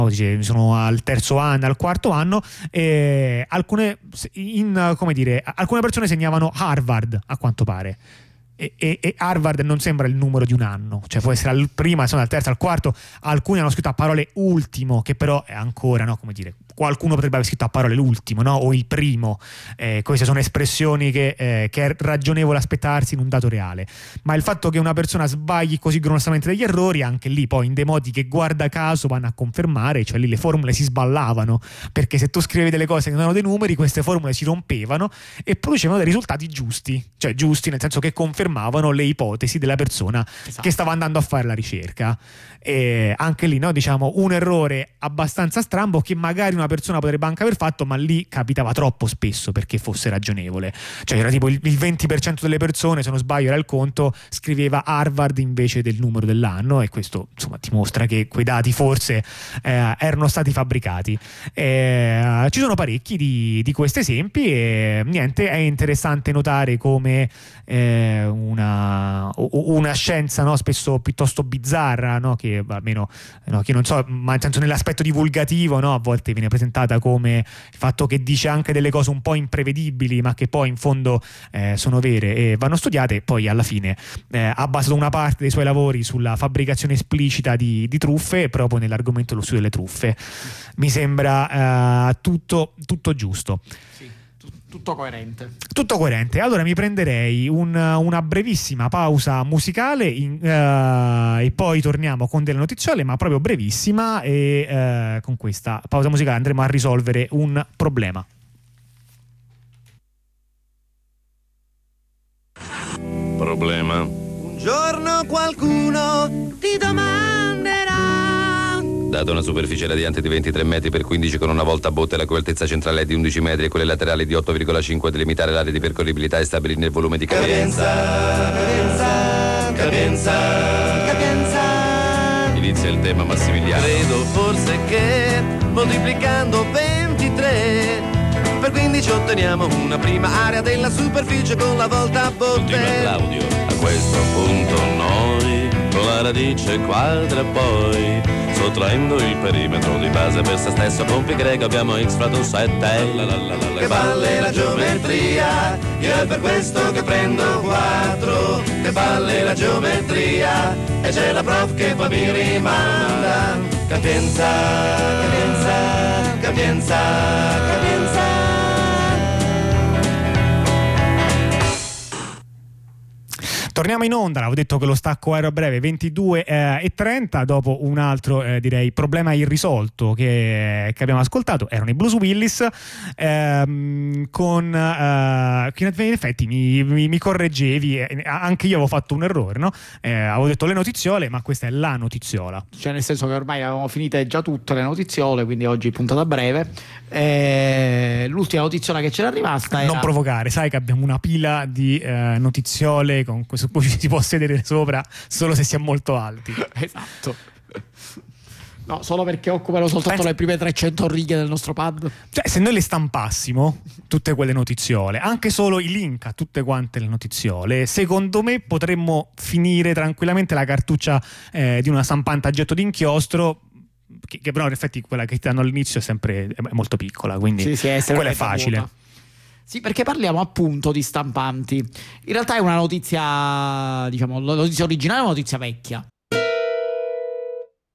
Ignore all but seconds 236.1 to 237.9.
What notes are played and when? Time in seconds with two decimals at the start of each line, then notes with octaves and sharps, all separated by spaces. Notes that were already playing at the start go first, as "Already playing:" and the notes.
236.32 A#4 B4 E5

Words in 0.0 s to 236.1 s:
dice, sono al terzo anno, al quarto anno. E alcune, in, dire, alcune persone segnavano Harvard a quanto pare. E, e, e, Harvard non sembra il numero di un anno, cioè può essere al prima, al terzo, al quarto. Alcuni hanno scritto a parole ultimo, che però è ancora, no, come dire, qualcuno potrebbe aver scritto a parole l'ultimo no? o il primo. Eh, queste sono espressioni che, eh, che, è ragionevole aspettarsi in un dato reale. Ma il fatto che una persona sbagli così grossamente degli errori, anche lì poi in dei modi che guarda caso vanno a confermare, cioè lì le formule si sballavano, perché se tu scrivevi delle cose che non erano dei numeri, queste formule si rompevano e producevano dei risultati giusti, cioè giusti nel senso che confermavano le ipotesi della persona esatto. che stava andando a fare la ricerca. E anche lì, no, diciamo, un errore abbastanza strambo che magari una persona potrebbe anche aver fatto, ma lì capitava troppo spesso perché fosse ragionevole. Cioè era tipo il, il 20% delle persone, se non sbaglio era il conto, scriveva Harvard invece del numero dell'anno e questo insomma ti mostra che quei dati forse eh, erano stati fabbricati. Eh, ci sono parecchi di, di, questi esempi e niente, è interessante notare come eh, una, una, scienza no, spesso piuttosto bizzarra, no, che almeno no, che non so, ma nel senso nell'aspetto divulgativo a volte viene presentata come il fatto che dice anche delle cose un po' imprevedibili ma che poi in fondo eh, sono vere e vanno studiate poi alla fine eh, ha basato una parte dei suoi lavori sulla fabbricazione esplicita di, di truffe proprio nell'argomento dello studio delle truffe. Mi sembra eh, tutto, tutto giusto. Sì tutto coerente. Tutto coerente. Allora mi prenderei un, una brevissima pausa musicale in, uh, e poi torniamo con delle notiziole, ma proprio brevissima e uh, con questa pausa musicale andremo a risolvere un problema. Problema. Un giorno qualcuno ti domanderà Data una superficie radiante di 23 metri per 15 con una volta a botte la cui altezza centrale è di 11 metri e quelle laterali di 8,5 a delimitare l'area di percorribilità e stabilire il volume di capienza. Capienza, capienza, capienza. Inizia il tema Massimiliano. Credo forse che moltiplicando 23 per 15 otteniamo una prima area della superficie con la volta a botte. Claudio. A questo punto noi con la radice quadra poi Sottraendo il perimetro di base per se stesso. Con pi greco abbiamo x fratto 7 la, la, la, la, Che balle la geometria Io è per questo che prendo 4 Che balle la geometria E c'è la prof che poi mi rimanda. Capienza, capienza, capienza, capienza Torniamo in onda, avevo detto che lo stacco era breve 22 eh, e 30 dopo un altro eh, direi problema irrisolto che, che, abbiamo ascoltato, erano i Blues Willis ehm, con eh, in effetti mi, mi, mi correggevi, eh, anche io avevo fatto un errore, no? Eh, avevo detto le notiziole ma questa è la notiziola. Cioè nel senso che ormai avevamo finite già tutte le notiziole, quindi oggi puntata breve. Eh, l'ultima notiziola che c'era rimasta era... Non provocare, sai che abbiamo una pila di notiziole con questo su cui si può sedere sopra solo se si è molto alti. esatto. No, solo perché occupano soltanto Penso... le prime 300 righe del nostro pad. Cioè, se noi le stampassimo tutte quelle notiziole, anche solo i link a tutte quante le notiziole, secondo me potremmo finire tranquillamente la cartuccia eh, di una stampante a getto d'inchiostro che, che, però in effetti quella che ti danno all'inizio è sempre è molto piccola, quindi sì, sì, quella è facile. Vuota. Sì, perché parliamo appunto di stampanti. In realtà è una notizia, diciamo, la notizia originale è una notizia vecchia.